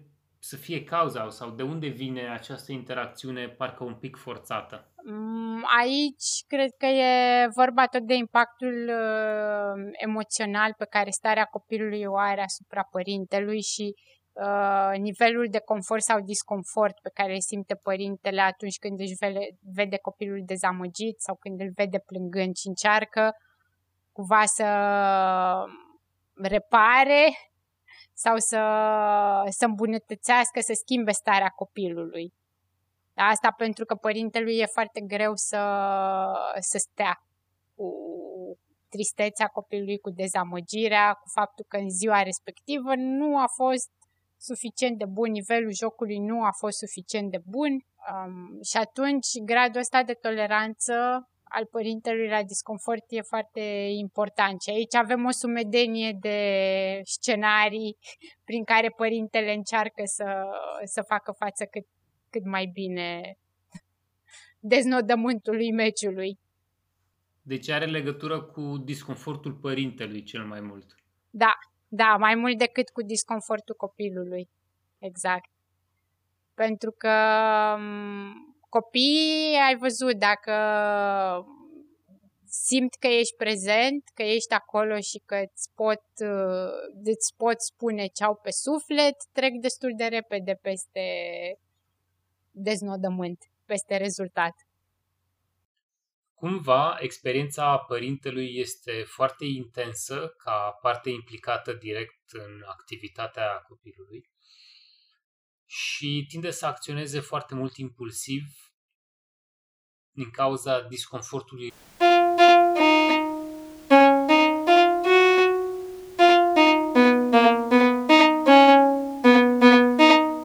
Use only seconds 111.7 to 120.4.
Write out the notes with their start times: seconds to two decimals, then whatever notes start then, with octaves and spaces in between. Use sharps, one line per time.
112.01 F4
112.38 F4
112.77 D#4
113.91 C#4
114.29 D#4
114.67 F4
115.06 F#4
116.19 F4
116.57 D#4
116.95 B3
117.33 A#3
117.71 B3
118.10 D#4
118.47 C#4
119.24 B3
119.62 B3
120.00 D#4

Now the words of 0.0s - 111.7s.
să fie cauza sau de unde vine această interacțiune parcă un pic forțată? Mm, aici cred că e vorba tot de impactul uh, emoțional pe care starea copilului o are asupra părintelui și uh, nivelul de confort sau disconfort pe care îl simte părintele atunci când își vede, vede copilul dezamăgit sau când îl vede plângând și încearcă cumva să repare sau să, să îmbunătățească, să schimbe starea copilului. Asta pentru că părintelui e foarte greu să, să stea cu tristețea copilului, cu dezamăgirea, cu faptul că în ziua respectivă nu a fost suficient de bun, nivelul jocului nu a fost suficient de bun um, și atunci gradul ăsta de toleranță al părintelui la disconfort e foarte important. Și aici avem o sumedenie de scenarii prin care părintele încearcă să, să facă față cât, cât mai bine deznodământului meciului. Deci are legătură cu disconfortul părintelui cel mai mult. Da, da, mai mult decât cu disconfortul copilului. Exact. Pentru că copiii, ai văzut, dacă simt că ești prezent, că ești acolo și că îți pot, îți pot spune ce au pe suflet, trec destul de repede peste deznodământ, peste rezultat. Cumva, experiența părintelui este foarte intensă ca parte implicată direct în activitatea copilului și tinde să acționeze foarte mult impulsiv din cauza disconfortului